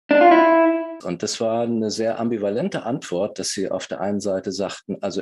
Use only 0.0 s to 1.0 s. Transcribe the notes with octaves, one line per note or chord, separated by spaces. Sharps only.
D4
F4
E4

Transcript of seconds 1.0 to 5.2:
Und das war eine sehr ambivalente Antwort, dass sie auf der einen Seite sagten, also